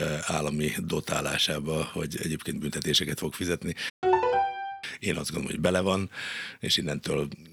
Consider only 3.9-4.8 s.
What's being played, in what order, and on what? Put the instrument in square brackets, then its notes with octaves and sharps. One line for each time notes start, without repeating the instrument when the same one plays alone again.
[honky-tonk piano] F#4
A5
B4
G5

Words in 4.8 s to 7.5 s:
Én azt gondolom, hogy bele van, és innentől